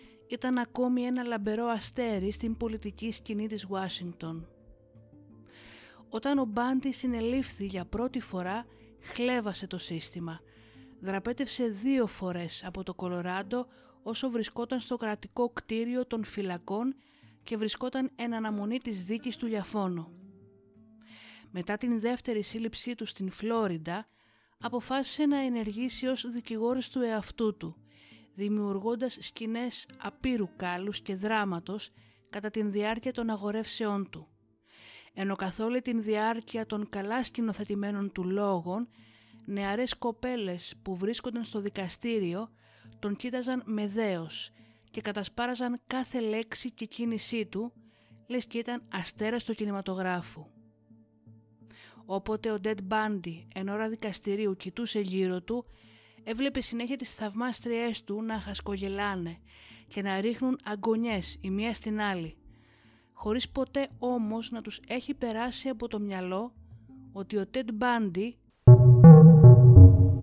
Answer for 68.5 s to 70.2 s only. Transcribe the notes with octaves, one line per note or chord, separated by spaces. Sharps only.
B2
E3
D#3
B2
F#2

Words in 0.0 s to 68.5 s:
ήταν ακόμη ένα λαμπερό αστέρι στην πολιτική σκηνή της Ουάσιγκτον. Όταν ο Μπάντι συνελήφθη για πρώτη φορά, χλέβασε το σύστημα. Δραπέτευσε δύο φορές από το Κολοράντο όσο βρισκόταν στο κρατικό κτίριο των φυλακών και βρισκόταν εν αναμονή της δίκης του Λιαφώνου. Μετά την δεύτερη σύλληψή του στην Φλόριντα, αποφάσισε να ενεργήσει ως δικηγόρος του εαυτού του, δημιουργώντας σκηνές απείρου κάλους και δράματος κατά την διάρκεια των αγορεύσεών του. Ενώ καθ' όλη την διάρκεια των καλά σκηνοθετημένων του λόγων, νεαρές κοπέλες που βρίσκονταν στο δικαστήριο τον κοίταζαν με δέος και κατασπάραζαν κάθε λέξη και κίνησή του, λες και ήταν αστέρας του κινηματογράφου. Όποτε ο Dead Bundy εν ώρα δικαστηρίου κοιτούσε γύρω του, έβλεπε συνέχεια τις θαυμάστριές του να χασκογελάνε και να ρίχνουν αγκονιές η μία στην άλλη, χωρίς ποτέ όμως να τους έχει περάσει από το μυαλό ότι ο Ted Bundy,